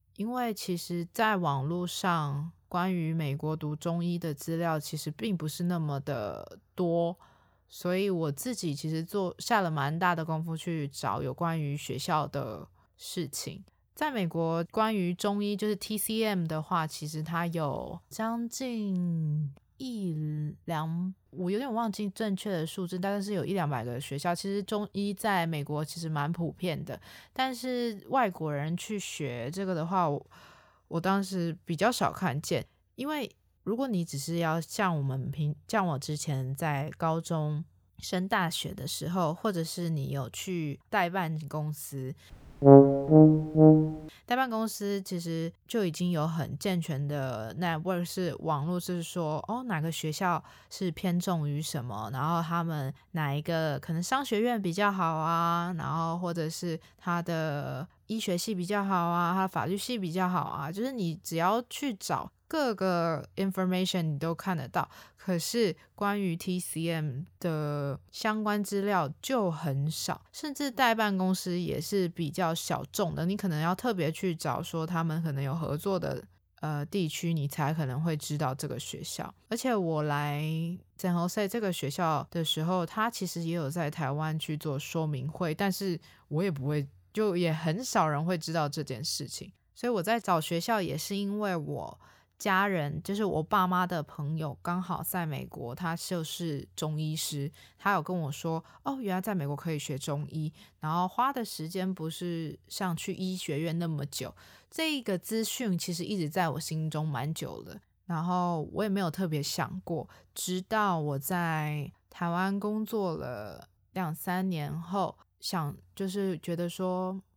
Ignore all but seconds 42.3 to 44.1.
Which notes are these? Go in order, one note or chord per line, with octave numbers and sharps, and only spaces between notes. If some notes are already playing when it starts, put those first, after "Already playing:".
C#3
D#3
D#3